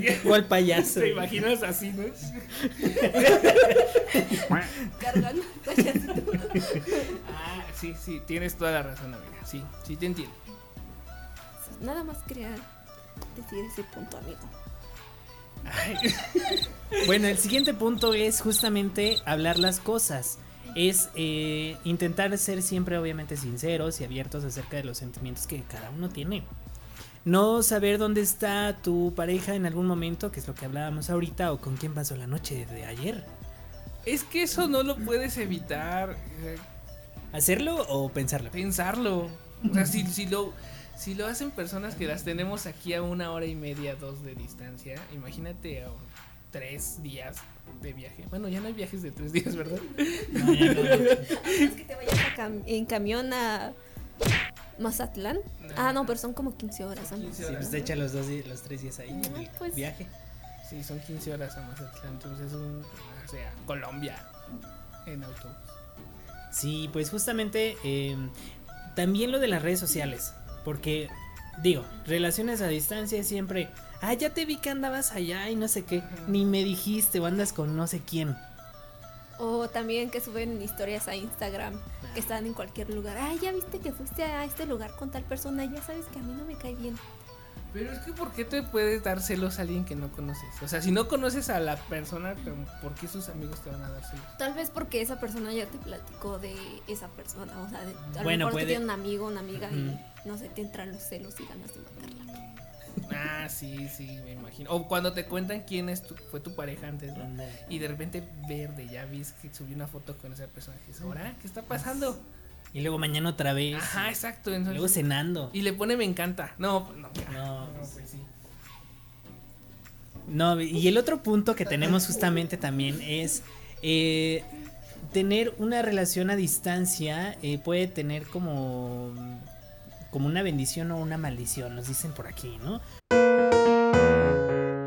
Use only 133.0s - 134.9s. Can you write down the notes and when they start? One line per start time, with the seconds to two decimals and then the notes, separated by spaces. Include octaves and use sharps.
133.11 A#3 B4
133.38 A#3
133.52 A#4
133.65 A#3
133.93 E2 B4
134.22 C#3
134.49 C#3